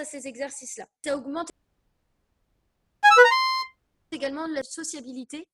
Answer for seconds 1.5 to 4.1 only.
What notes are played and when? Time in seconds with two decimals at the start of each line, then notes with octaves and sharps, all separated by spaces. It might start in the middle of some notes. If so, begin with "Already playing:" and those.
3.04 G#5
3.11 E6
3.18 B4
3.24 A#5
3.31 C6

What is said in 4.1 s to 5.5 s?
également la sociabilité,